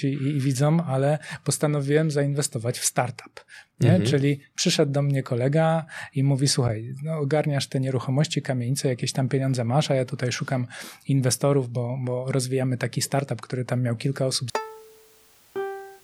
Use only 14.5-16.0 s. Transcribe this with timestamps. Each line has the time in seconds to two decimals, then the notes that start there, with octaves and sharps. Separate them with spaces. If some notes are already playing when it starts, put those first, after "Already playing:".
14.55 A4
15.56 G4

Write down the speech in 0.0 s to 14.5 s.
i, i widzom, ale postanowiłem zainwestować w startup. Mhm. Czyli przyszedł do mnie kolega i mówi: Słuchaj, no, ogarniasz te nieruchomości, kamienice, jakieś tam pieniądze masz, a ja tutaj szukam inwestorów, bo, bo rozwijamy taki startup, który tam miał kilka osób